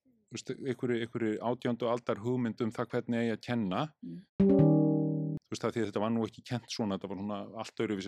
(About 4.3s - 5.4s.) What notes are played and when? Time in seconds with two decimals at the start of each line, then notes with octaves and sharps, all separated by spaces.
4.40 G3
4.49 C#4
4.59 D#3